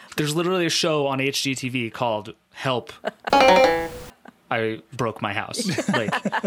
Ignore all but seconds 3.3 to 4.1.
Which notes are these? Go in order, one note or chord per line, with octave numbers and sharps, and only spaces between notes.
C#4
C4
F#3
C4
E3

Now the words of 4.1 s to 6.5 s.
I Broke My House. Like